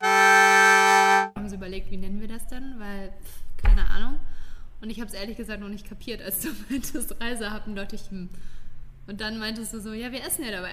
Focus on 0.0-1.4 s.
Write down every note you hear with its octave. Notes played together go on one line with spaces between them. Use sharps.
G3 A4 G5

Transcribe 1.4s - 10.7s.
haben uns überlegt, wie nennen wir das denn? Weil, keine Ahnung. Und ich habe es ehrlich gesagt noch nicht kapiert. Als du meintest Reisehappen, dachte ich, hm. Und dann meintest du so, ja, wir essen ja dabei.